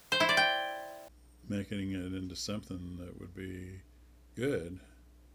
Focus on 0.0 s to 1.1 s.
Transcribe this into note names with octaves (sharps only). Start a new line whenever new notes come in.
C5
E4
D5
G5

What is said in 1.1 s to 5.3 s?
making it into something that would be good